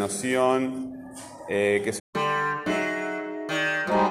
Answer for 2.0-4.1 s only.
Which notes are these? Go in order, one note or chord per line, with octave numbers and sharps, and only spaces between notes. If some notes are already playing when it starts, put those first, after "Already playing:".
D3 G3 A4 C6
F#3 D#4 G#4 E5
D#3 D5
F#2 G3 G#3 D#4 F#4 C5 G#5